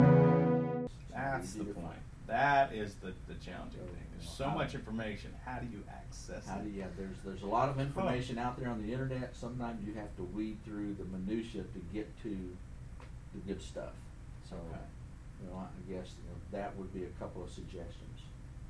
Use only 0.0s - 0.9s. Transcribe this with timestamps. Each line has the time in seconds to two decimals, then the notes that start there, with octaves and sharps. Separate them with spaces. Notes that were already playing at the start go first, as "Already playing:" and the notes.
Already playing: E2 C#3 B3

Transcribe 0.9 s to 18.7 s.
It's That's the point. find. That is the, the challenging So, thing. There's you know, so much information. How do you access How it? do you, yeah, there's there's a lot of information out there on the internet. Sometimes you have to weed through the minutia to get to the good stuff. So, Okay. You know, I guess you know, that would be a couple of suggestions.